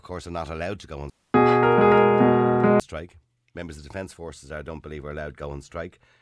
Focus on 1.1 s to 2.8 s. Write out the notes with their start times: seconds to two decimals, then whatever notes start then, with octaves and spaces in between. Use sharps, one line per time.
1.34 B2 G#4
1.63 A#4
1.78 G#3 G#4
1.92 A#4
2.20 B2
2.63 G#3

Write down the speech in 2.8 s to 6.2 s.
strike. Members of the Defence Forces, I don't believe, are allowed to go on strike.